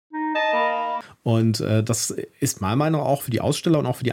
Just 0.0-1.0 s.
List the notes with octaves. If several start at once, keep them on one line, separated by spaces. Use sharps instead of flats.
D#4
D#5 A5
A#3 B5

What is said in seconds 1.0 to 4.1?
Und äh, das ist meiner Meinung nach auch für die Aussteller und auch für die